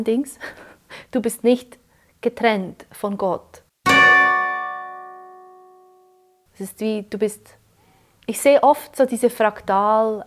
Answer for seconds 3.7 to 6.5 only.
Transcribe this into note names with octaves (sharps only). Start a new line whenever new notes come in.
F#4 D5